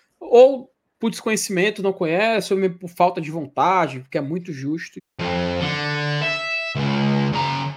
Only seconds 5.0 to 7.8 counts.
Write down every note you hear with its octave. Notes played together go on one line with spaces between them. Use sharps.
F2
D3
E5
C#2
C#3 A#5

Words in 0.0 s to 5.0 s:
ou por desconhecimento não conhece, ou mesmo por falta de vontade, que é muito justo,